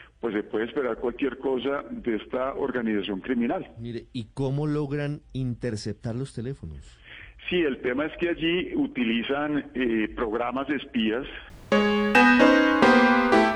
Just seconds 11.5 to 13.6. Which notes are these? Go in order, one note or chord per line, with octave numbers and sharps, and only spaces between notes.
G#3 C#5
B3 G#5 G6 A#6 E7
C#4 D#4 B4 C5
A#3 B3 G4 B4 C5
A3 E4 G4